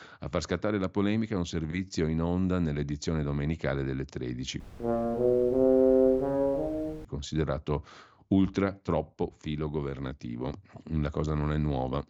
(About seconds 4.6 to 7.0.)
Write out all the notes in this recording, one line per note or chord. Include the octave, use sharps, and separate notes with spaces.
A#2
B2
C3
C#3
D#3